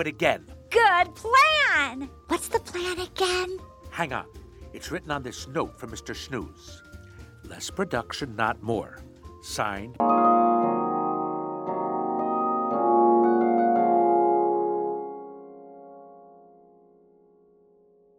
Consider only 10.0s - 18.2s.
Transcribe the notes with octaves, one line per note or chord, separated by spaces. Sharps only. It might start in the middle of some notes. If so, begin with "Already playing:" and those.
Already playing: A#2 F3 G#3 D#4 F4 G#4 C#5
D#5
F5
D#5
D#3 F#3 C4
C3 F#3 A#3 D#4
D#5
A#2 G#3 C#4
F#5
F5
F#5
C#3 F3 G#3 F5